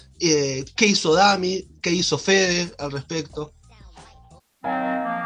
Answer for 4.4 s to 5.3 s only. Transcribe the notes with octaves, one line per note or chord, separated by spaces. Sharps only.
D#3 F#3 C4 F5 G#5
F3 A#3